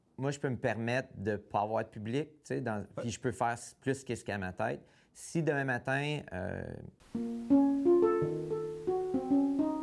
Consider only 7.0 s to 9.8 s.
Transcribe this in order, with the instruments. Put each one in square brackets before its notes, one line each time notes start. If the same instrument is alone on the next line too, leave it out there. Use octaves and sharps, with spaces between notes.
[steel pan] A#3
C#4
F4
A4
D#3
A4
F#4
C4
C#4
D#4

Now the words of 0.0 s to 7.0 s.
moi, je peux me permettre de pas avoir de public, tu sais, dans- puis je peux faire plus qu'est-ce qu'il y a à ma tête. Si demain matin, euh,